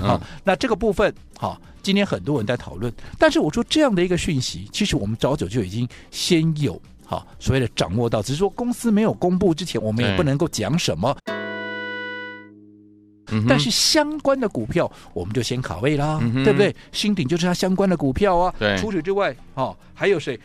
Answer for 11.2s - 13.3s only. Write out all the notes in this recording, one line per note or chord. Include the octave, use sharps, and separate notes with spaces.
G#2 E4 F#4 B4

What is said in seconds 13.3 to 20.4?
嗯、但是相关的股票，我们就先卡位啦，嗯、对不对？新鼎就是它相关的股票啊。除此之外，哦，还有谁？